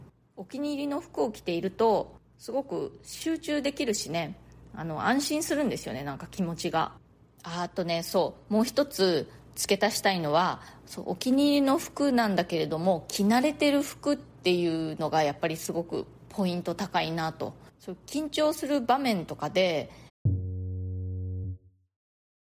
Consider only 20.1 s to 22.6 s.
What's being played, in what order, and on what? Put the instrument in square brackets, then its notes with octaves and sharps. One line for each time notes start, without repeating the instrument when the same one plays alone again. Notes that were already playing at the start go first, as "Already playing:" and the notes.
[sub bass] F#2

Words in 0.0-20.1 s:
お気に入りの服を着ているとすごく集中できるしね。あの安心するんですよねなんか気持ちが。ああとねそうもう一つ付け足したいのはそうお気に入りの服なんだけれども着慣れてる服っていうのがやっぱりすごくポイント高いなと。そう緊張する場面とかで、